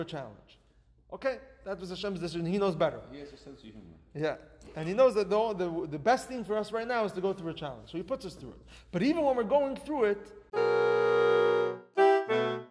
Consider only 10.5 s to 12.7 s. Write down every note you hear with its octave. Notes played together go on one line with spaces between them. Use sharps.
B2 F#3 G#4 A#4
E4 G4
B2 A3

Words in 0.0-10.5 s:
a challenge. Okay? That was Hashem's decision. He knows better. He has a sense of humor. Yeah. And he knows that the, the, the best thing for us right now is to go through a challenge. So he puts us through it. But even when we're going through it,